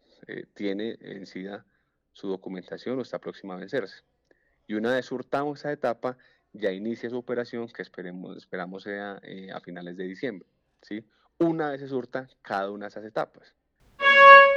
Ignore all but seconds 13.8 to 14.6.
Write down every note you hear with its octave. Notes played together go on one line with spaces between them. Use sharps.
C#5